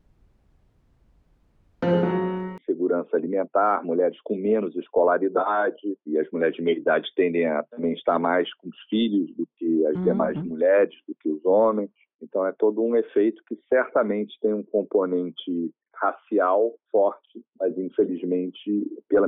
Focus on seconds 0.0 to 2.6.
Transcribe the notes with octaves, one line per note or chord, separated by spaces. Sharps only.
F3
G#3
F#3